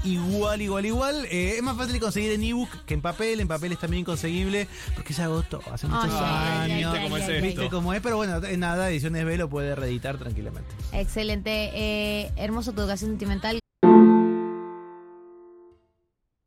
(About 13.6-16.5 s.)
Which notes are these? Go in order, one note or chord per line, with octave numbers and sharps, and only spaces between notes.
F3 A3